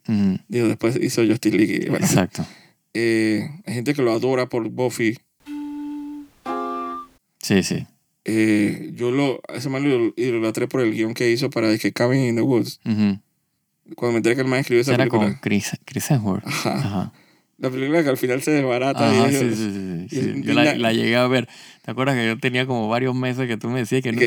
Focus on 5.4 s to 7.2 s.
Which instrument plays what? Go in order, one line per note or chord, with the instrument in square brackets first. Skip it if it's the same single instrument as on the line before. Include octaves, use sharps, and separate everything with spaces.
[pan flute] D4
[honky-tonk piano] C4 F4 G#4 [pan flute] D6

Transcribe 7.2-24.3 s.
Sí, sí. Eh, yo lo, ese man lo idolatré por el guion que hizo para que Cabin in the Woods. Ujú. Cuando me enteré que el man escribió esa Era película. con Chris, Chris Hemsworth. Ajá. Ajá. La película que al final se desbarata. Ajá, y sí, sí, sí, Yo la, llegué a ver. ¿Te acuerdas que yo tenía como varios meses que tú me decías que no Que-